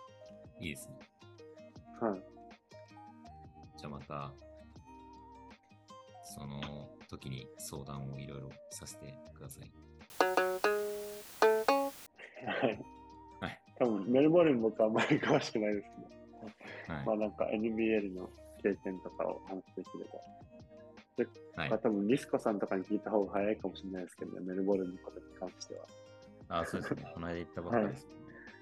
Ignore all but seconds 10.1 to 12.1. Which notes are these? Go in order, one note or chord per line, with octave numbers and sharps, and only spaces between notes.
F#3
F#3
G#3
A3
C#4